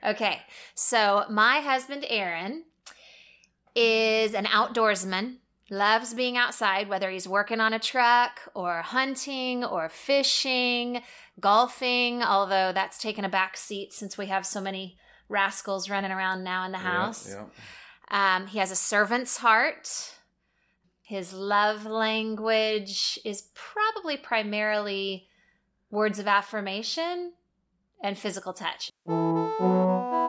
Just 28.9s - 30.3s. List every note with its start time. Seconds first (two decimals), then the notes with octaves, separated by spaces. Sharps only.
29.08 E3 A4
29.35 A4
29.60 F#3 B3
29.86 B3
30.12 E4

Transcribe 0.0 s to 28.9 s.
okay so my husband aaron is an outdoorsman loves being outside whether he's working on a truck or hunting or fishing golfing although that's taken a back seat since we have so many rascals running around now in the house. Yeah, um, he has a servant's heart. His love language is probably primarily words of affirmation and physical touch.